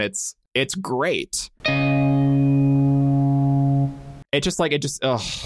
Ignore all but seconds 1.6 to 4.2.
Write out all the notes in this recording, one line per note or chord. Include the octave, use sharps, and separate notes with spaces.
C#3 D#5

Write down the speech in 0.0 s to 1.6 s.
it's it's great.